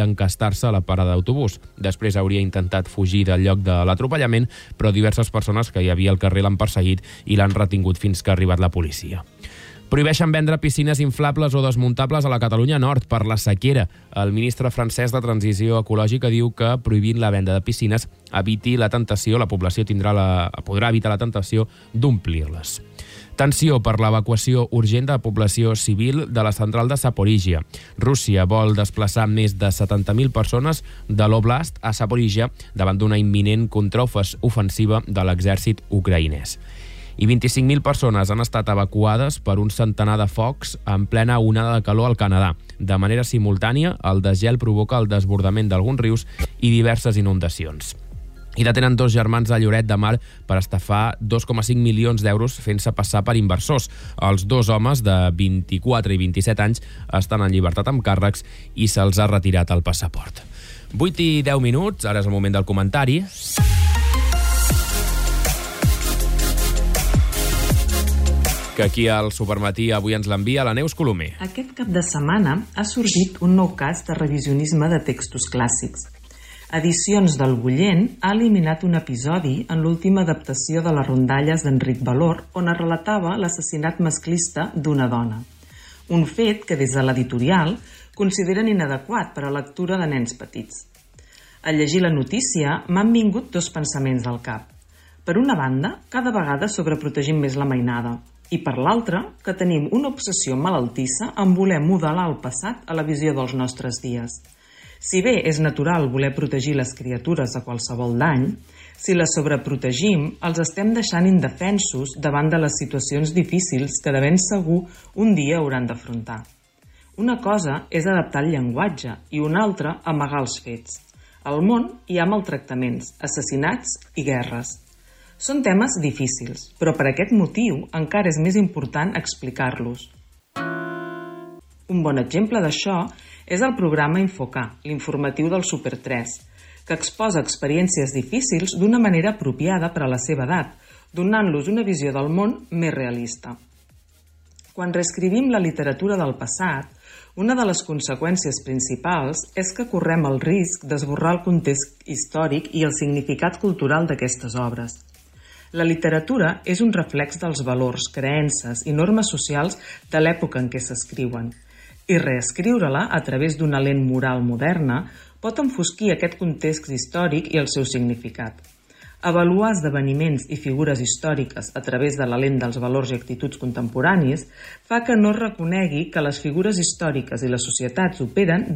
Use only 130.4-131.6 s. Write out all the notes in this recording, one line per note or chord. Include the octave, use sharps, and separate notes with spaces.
E3 A#3 C#4 E4 F4 E6 F#6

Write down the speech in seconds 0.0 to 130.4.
encastar-se a la parada d'autobús. Després hauria intentat fugir del lloc de l'atropellament, però diverses persones que hi havia al carrer l'han perseguit i l'han retingut fins que ha arribat la policia. Prohibeixen vendre piscines inflables o desmuntables a la Catalunya Nord per la sequera. El ministre francès de Transició Ecològica diu que prohibint la venda de piscines eviti la tentació, la població tindrà la, podrà evitar la tentació d'omplir-les. Tensió per l'evacuació urgent de la població civil de la central de Saporígia. Rússia vol desplaçar més de 70.000 persones de l'oblast a Saporígia davant d'una imminent contraofensiva de l'exèrcit ucraïnès i 25.000 persones han estat evacuades per un centenar de focs en plena onada de calor al Canadà. De manera simultània, el desgel provoca el desbordament d'alguns rius i diverses inundacions. I detenen dos germans de Lloret de Mar per estafar 2,5 milions d'euros fent-se passar per inversors. Els dos homes de 24 i 27 anys estan en llibertat amb càrrecs i se'ls ha retirat el passaport. 8 i 10 minuts, ara és el moment del comentari. que aquí al Supermatí avui ens l'envia la Neus Colomer. Aquest cap de setmana ha sorgit un nou cas de revisionisme de textos clàssics. Edicions del Bullent ha eliminat un episodi en l'última adaptació de les rondalles d'Enric Valor on es relatava l'assassinat masclista d'una dona. Un fet que des de l'editorial consideren inadequat per a lectura de nens petits. Al llegir la notícia m'han vingut dos pensaments al cap. Per una banda, cada vegada sobreprotegim més la mainada, i per l'altra, que tenim una obsessió malaltissa en voler modelar el passat a la visió dels nostres dies. Si bé és natural voler protegir les criatures de qualsevol dany, si les sobreprotegim, els estem deixant indefensos davant de les situacions difícils que de ben segur un dia hauran d'afrontar. Una cosa és adaptar el llenguatge i una altra amagar els fets. Al món hi ha maltractaments, assassinats i guerres. Són temes difícils, però per aquest motiu encara és més important explicar-los.